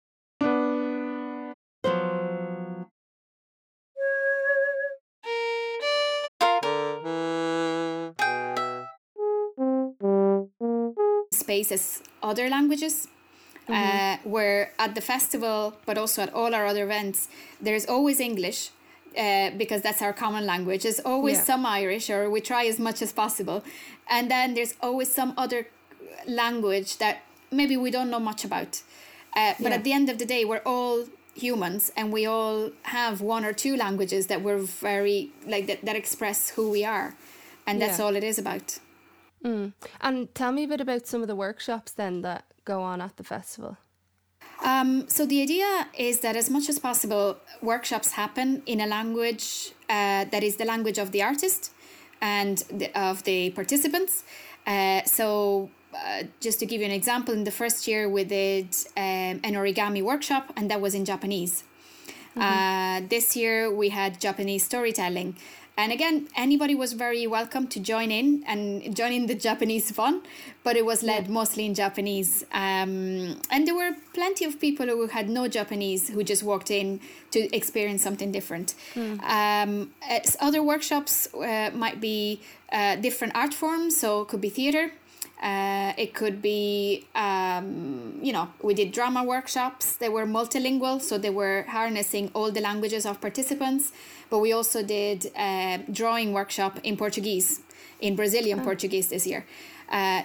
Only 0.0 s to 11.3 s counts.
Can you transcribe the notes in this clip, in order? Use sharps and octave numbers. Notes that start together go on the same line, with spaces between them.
B3 D4
F3 F#3 B3 C5
C#5
A#4
D5
F4 A#4 F5
D3 A#4
E3
B2 G#4 G5
E5
G#4
C4
G3
A#3
G#4